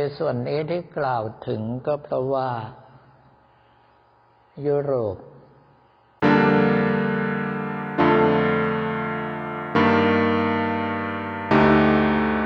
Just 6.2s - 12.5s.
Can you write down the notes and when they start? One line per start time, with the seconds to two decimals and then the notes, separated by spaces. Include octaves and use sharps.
6.22 F2 D3 G3 A#3 D4
7.98 F2 D3 A3 D4 F4
9.75 G2 D#3 A#3
11.51 D2 D3 A3 D#4 G4